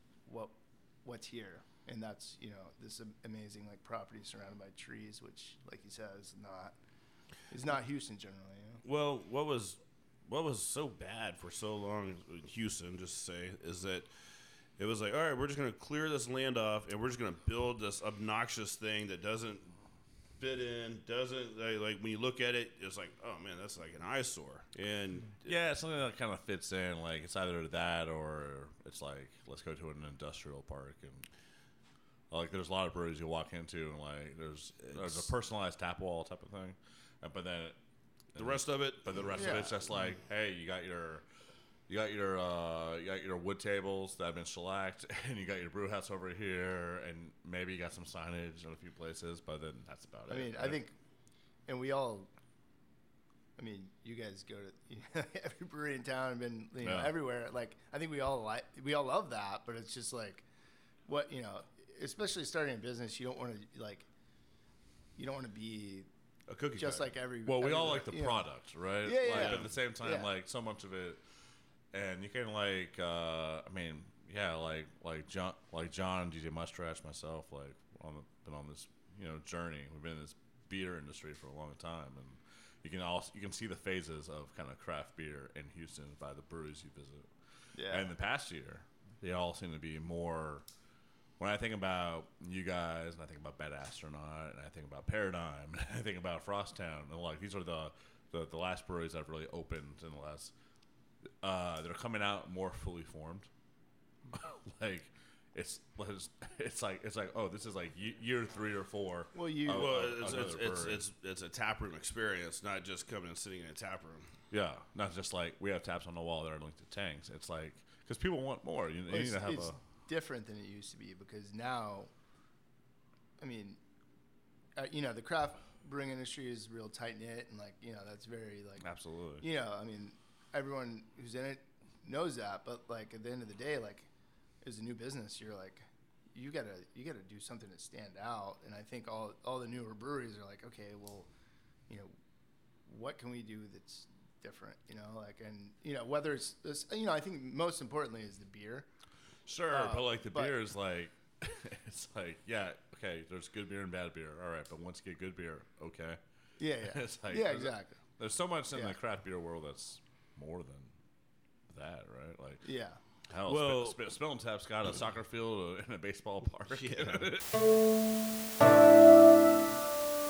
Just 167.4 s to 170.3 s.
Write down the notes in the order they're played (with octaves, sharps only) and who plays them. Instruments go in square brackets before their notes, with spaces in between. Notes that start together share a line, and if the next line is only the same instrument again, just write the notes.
[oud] A3
[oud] A2 C3 E3 [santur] D4 [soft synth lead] E5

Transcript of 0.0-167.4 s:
what what's here and that's you know this amazing like property surrounded by trees which like you said is not is not houston generally you know? Well, what was what was so bad for so long in Houston, just to say, is that it was like, all right, we're just going to clear this land off, and we're just going to build this obnoxious thing that doesn't fit in, doesn't like, like when you look at it, it's like, oh man, that's like an eyesore, and Yeah, it's something that kind of fits in. Like it's either that or it's like let's go to an industrial park and like there's a lot of breweries you walk into and like there's there's a personalized tap wall type of thing, but then the rest of it, but the rest of it's just like hey, you got your you got your uh, you got your wood tables that have been shellacked, and you got your brew house over here, and maybe you got some signage in a few places, but then that's about it. I mean, I think, and we all. I mean, you guys go to you know, every brewery in town and been you know Yeah. everywhere. Like, I think we all like we all love that, but it's just like, what you know, especially starting a business, you don't want to like, you don't want to be A cookie just cutter. like every. Well, we all like the you know. product, right? Yeah, yeah, Like, yeah. At the same time, Yeah. like so much of it, and you can like, uh, I mean, yeah, like like John, like John, DJ Mustache, myself, like on the, been on this you know journey. We've been in this beer industry for a long time, and you can also you can see the phases of kind of craft beer in Houston by the breweries you visit. Yeah. And the past year, they all seem to be more. When I think about you guys, and I think about Bad Astronaut, and I think about Paradigm, and I think about Frosttown, and like these are the the, the last breweries I've really opened in the last. Uh, they're coming out more fully formed. like it's it's like it's like oh this is like year three or four. Well, you- of- Well, it's, it's, it's, it's, it's a tap room experience, not just coming and sitting in a tap room. yeah, not just like we have taps on the wall that are linked to tanks. It's like because people want more. You, you need to have it's a different than it used to be because now, I mean, uh, you know, the craft brewing industry is real tight knit and like you know that's very like absolutely. you know, I mean, everyone who's in it knows that, but like at the end of the day, like as a new business, you're like, you gotta you gotta do something to stand out. And I think all all the newer breweries are like, okay, well, you know, what can we do that's different? You know, like and you know whether it's this, you know, I think most importantly is the beer. Sure, Uh, but like the but- beer is like, it's like yeah, okay. There's good beer and bad beer. All right, but once you get good beer, okay. Yeah, yeah, it's like yeah, there's- exactly. There's so much in Yeah. the craft beer world that's more than that, right? Like Yeah. Hell, Well- well, Sp- Sp- Spindletap's got a soccer field and a baseball park, Yeah.